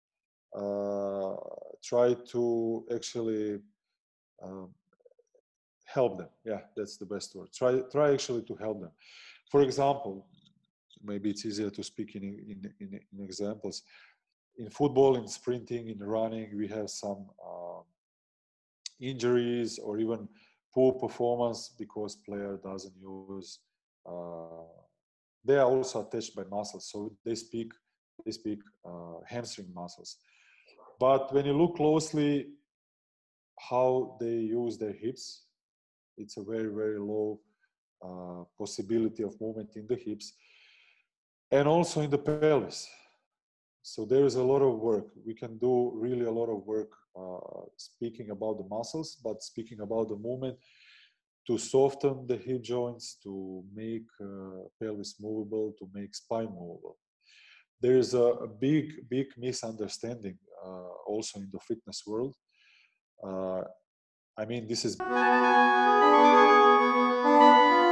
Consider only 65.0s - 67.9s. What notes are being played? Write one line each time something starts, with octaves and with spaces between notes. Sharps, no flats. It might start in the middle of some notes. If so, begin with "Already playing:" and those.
Already playing: F#4
B3
G#5
A5
B3
A5
F#4 G#5
B3
B3
G#4
D4 B5
C#6
B3
D6
G#4 C#6
G#4
B3
B3
B3
B3
D4
B3 B5
B3
F4